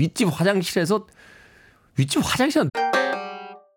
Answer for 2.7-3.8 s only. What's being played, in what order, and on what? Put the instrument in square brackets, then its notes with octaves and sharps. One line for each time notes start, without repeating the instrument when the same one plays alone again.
[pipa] A#3 G5
[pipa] F#3 G#3 [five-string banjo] C4 G4 C#5
[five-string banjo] G3